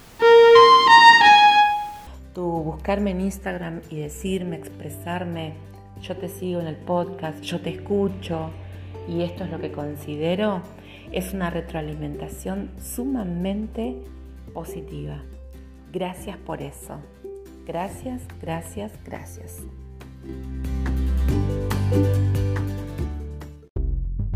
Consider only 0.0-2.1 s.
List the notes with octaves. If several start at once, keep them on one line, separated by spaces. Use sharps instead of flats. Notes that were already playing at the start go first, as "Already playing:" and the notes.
A#4
C6
A#5
G#5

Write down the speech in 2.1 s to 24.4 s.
tu buscarme en Instagram y decirme, expresarme, yo te sigo en el podcast, yo te escucho y esto es lo que considero, es una retroalimentación sumamente positiva. Gracias por eso. Gracias, gracias, gracias.